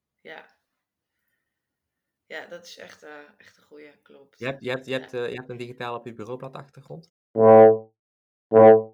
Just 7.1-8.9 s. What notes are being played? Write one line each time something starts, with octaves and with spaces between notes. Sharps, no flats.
A2
A2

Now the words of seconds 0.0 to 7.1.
Ja, ja dat is echt, eh, echt een goeie, klopt. Je hebt, je, hebt, je, hebt, eh, je hebt een digitale op je bureaublad achtergrond?